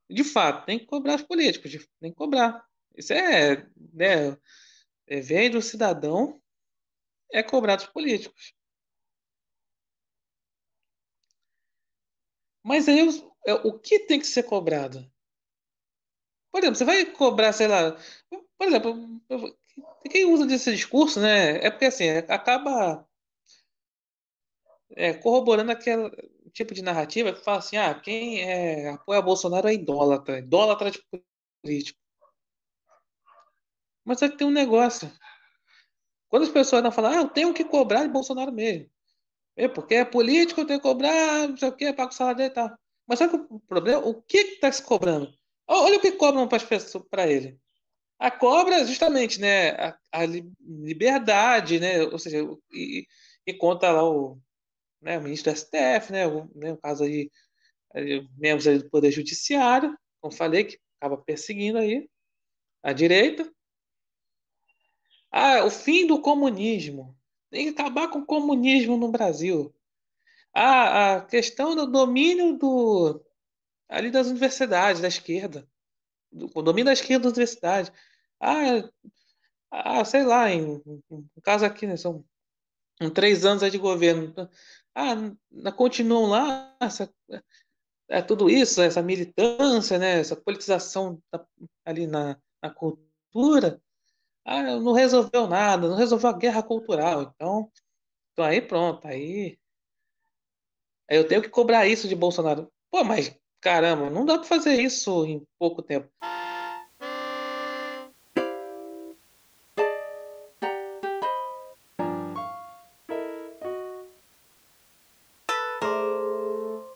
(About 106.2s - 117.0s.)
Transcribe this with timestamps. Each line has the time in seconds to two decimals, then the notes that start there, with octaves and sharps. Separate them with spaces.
106.23 F4 A5 A#5
107.02 C4 D4
108.37 E4 G4 C5 D5 F5
109.77 G#4 D5 D#5 A5
110.62 G4 D5 F#5 A#5
111.03 G4
111.22 C5 D#5 B5
111.99 G2 F3 D4 G#5 A#5
112.36 F5 C#6
113.09 E4 A4 A#4 D#5 E5
113.61 F#4 D#5
115.49 A4 B4
115.82 A3 G#4 A#4 C5 D5 E5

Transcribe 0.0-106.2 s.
De fato, tem que cobrar os políticos, tem que cobrar. Isso é, né, é, vem do cidadão, é cobrar dos políticos. Mas aí, o, o que tem que ser cobrado? Por exemplo, você vai cobrar, sei lá, por exemplo, quem usa desse discurso, né? É porque assim, acaba é, corroborando aquele tipo de narrativa que fala assim: ah, quem é, apoia Bolsonaro é idólatra, idólatra de político. Mas é que tem um negócio. Quando as pessoas não falam, ah, eu tenho que cobrar de Bolsonaro mesmo. É porque é político, eu tenho que cobrar, não sei o que, pago o salário dele e tal. Mas sabe o problema? O que está se cobrando? Olha o que cobram para ele. A cobra, justamente, né? A, a, liberdade, né? Ou seja, e, e conta lá o, né, o ministro do STF, né? O, né, o caso aí, membros aí do Poder Judiciário, como falei, que acaba perseguindo aí a direita. Ah, o fim do comunismo. Tem que acabar com o comunismo no Brasil. Ah, a questão do domínio do, ali das universidades, da esquerda. Do, o domínio da esquerda das universidades. Ah, ah sei lá, em, em caso aqui, né, são três anos aí de governo. Ah, continuam lá, essa, é tudo isso, essa militância, né, essa politização ali na, na cultura. Ah, não resolveu nada, não resolveu a guerra cultural. Então, então aí pronto, aí, aí eu tenho que cobrar isso de Bolsonaro. Pô, mas caramba, não dá para fazer isso em pouco tempo.